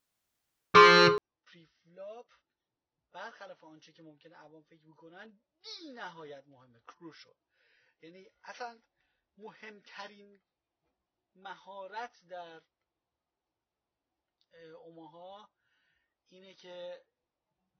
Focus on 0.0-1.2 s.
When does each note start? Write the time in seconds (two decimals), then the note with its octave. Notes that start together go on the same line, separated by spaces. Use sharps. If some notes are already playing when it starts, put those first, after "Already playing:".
0.75 F3 G#4 C6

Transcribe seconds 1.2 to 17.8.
preflop برخلاف آنچه که ممکنه عوام فکر بکنن بی نهایت مهمه crucial یعنی اصلا مهمترین مهارت در اوماها اینه که